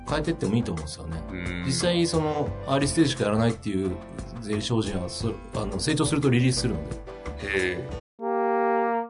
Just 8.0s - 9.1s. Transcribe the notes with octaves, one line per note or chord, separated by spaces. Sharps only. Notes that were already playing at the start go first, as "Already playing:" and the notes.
A#3 G4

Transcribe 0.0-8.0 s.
変えてってもいいと思うんですよね。うん実際、その、アーリーステージしかやらないっていう税理士法人は、そあの、成長するとリリースするので、へえ。